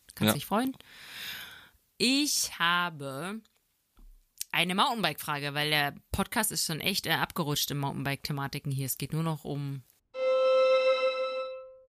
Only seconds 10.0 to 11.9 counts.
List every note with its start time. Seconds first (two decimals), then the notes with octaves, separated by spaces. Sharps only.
10.16 C5 E6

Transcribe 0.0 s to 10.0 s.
Kannst Ja. dich freuen. Ich habe eine Mountainbike-Frage, weil der Podcast ist schon echt äh, abgerutscht in Mountainbike-Thematiken hier. Es geht nur noch um